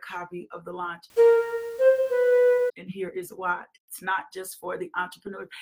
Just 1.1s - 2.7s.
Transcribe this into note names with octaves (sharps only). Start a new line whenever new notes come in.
A#4
C5
B4